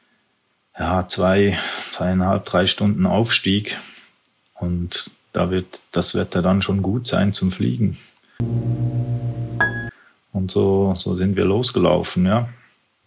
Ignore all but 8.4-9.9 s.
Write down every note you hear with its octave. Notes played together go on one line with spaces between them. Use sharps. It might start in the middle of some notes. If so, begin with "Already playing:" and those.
Already playing: B1 A#2
G#6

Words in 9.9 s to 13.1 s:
Und so, so sind wir losgelaufen, ja.